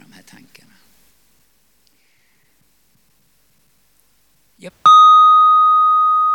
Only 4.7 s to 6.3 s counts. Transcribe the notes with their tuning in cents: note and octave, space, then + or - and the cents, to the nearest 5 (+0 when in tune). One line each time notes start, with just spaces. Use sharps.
D#6 +5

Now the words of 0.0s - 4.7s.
de här tankarna? Jag